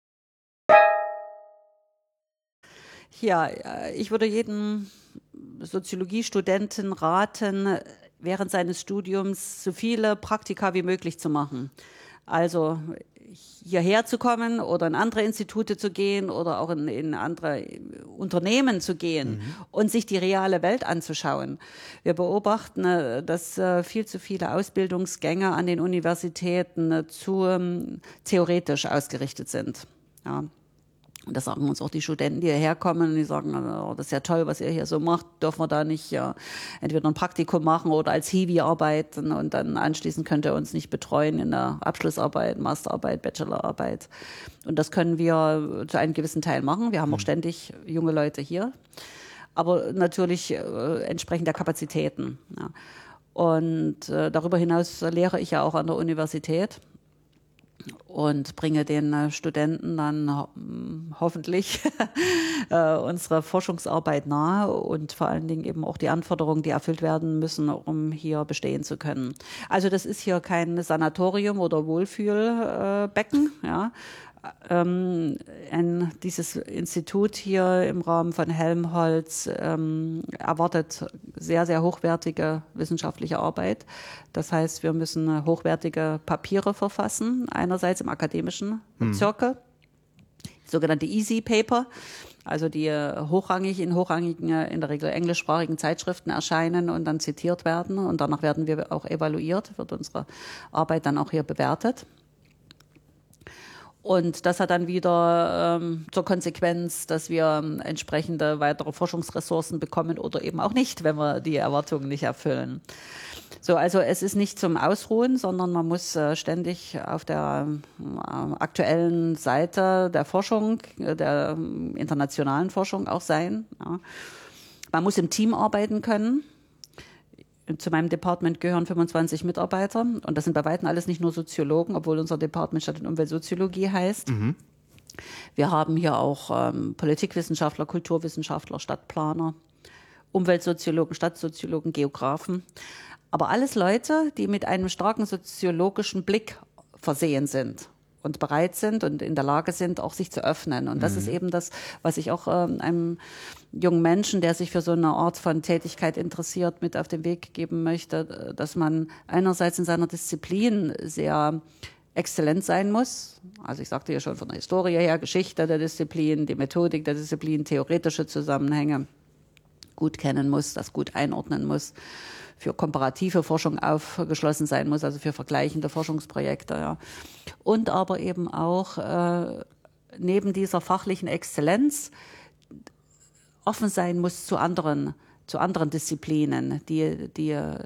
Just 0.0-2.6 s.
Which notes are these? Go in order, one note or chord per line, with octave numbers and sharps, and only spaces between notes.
D#5 E5 G#5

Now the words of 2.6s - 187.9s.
Ja, äh, ich würde jedem Soziologiestudenten raten, während seines Studiums so viele Praktika wie möglich zu machen. Also hierher zu kommen oder in andere Institute zu gehen oder auch in, in andere Unternehmen zu gehen mhm. und sich die reale Welt anzuschauen. Wir beobachten, äh, dass äh, viel zu viele Ausbildungsgänge an den Universitäten zu ähm, theoretisch ausgerichtet sind. Ja. Und das sagen uns auch die Studenten, die hierher kommen, die sagen, oh, das ist ja toll, was ihr hier so macht, dürfen wir da nicht ja, entweder ein Praktikum machen oder als Hiwi arbeiten und dann anschließend könnt ihr uns nicht betreuen in der Abschlussarbeit, Masterarbeit, Bachelorarbeit. Und das können wir zu einem gewissen Teil machen. Wir haben auch mhm. ständig junge Leute hier, aber natürlich äh, entsprechend der Kapazitäten. Ja. Und äh, darüber hinaus lehre ich ja auch an der Universität und bringe den äh, Studenten dann ho hoffentlich äh, unsere Forschungsarbeit nahe und vor allen Dingen eben auch die Anforderungen, die erfüllt werden müssen, um hier bestehen zu können. Also das ist hier kein Sanatorium oder Wohlfühlbecken, ja. Ähm, ein, dieses Institut hier im Rahmen von Helmholtz ähm, erwartet sehr, sehr hochwertige wissenschaftliche Arbeit. Das heißt, wir müssen hochwertige Papiere verfassen, einerseits im akademischen hm. Zirkel, sogenannte Easy Paper, also die hochrangig in hochrangigen, in der Regel englischsprachigen Zeitschriften erscheinen und dann zitiert werden und danach werden wir auch evaluiert, wird unsere Arbeit dann auch hier bewertet. Und das hat dann wieder ähm, zur Konsequenz, dass wir ähm, entsprechende weitere Forschungsressourcen bekommen oder eben auch nicht, wenn wir die Erwartungen nicht erfüllen. So, also es ist nicht zum Ausruhen, sondern man muss äh, ständig auf der äh, aktuellen Seite der Forschung, äh, der äh, internationalen Forschung auch sein. Ja. Man muss im Team arbeiten können zu meinem Department gehören 25 Mitarbeiter und das sind bei weitem alles nicht nur Soziologen, obwohl unser Department Stadt- und Umweltsoziologie heißt. Mhm. Wir haben hier auch ähm, Politikwissenschaftler, Kulturwissenschaftler, Stadtplaner, Umweltsoziologen, Stadtsoziologen, Geografen. Aber alles Leute, die mit einem starken soziologischen Blick versehen sind und bereit sind und in der Lage sind, auch sich zu öffnen. Und das mhm. ist eben das, was ich auch ähm, einem jungen Menschen, der sich für so eine Art von Tätigkeit interessiert, mit auf den Weg geben möchte, dass man einerseits in seiner Disziplin sehr exzellent sein muss. Also ich sagte ja schon von der Historie her, Geschichte der Disziplin, die Methodik der Disziplin, theoretische Zusammenhänge gut kennen muss, das gut einordnen muss für komparative Forschung aufgeschlossen sein muss, also für vergleichende Forschungsprojekte. Ja. Und aber eben auch äh, neben dieser fachlichen Exzellenz offen sein muss zu anderen, zu anderen Disziplinen, die, die